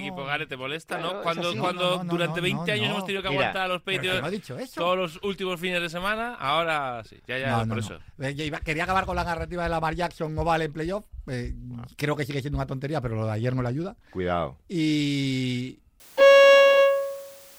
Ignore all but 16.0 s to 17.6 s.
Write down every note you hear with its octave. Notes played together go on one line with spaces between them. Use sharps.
C#5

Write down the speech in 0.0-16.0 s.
equipo gane te molesta, Claro, ¿no? Cuando, cuando No, no, no, durante no, 20 años no. hemos tenido que Mira, aguantar a los Patriots no todos los últimos fines de semana, ahora sí. Ya, ya, No, por no, no. eso. Eh, yo iba- quería acabar con la narrativa de Lamar Jackson oval en playoff. Eh, creo que sigue siendo una tontería, pero lo de ayer no le ayuda. Cuidado. Y,